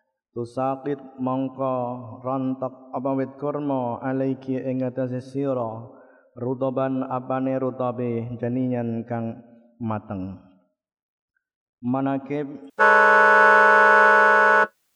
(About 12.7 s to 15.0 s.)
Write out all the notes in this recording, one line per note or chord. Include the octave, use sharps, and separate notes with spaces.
G#3 A4 B4 C#5